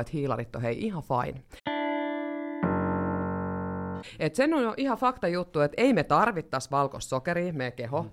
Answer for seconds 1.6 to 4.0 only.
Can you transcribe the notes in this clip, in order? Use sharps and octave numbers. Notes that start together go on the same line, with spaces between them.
D4 E4
F#1